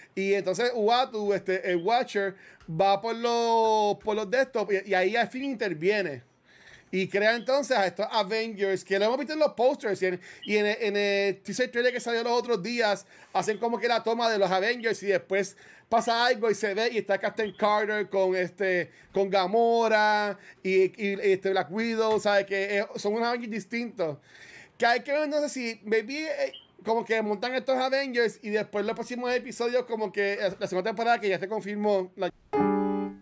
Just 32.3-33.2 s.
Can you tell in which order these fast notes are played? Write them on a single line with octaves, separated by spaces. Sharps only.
G#4 D4 G3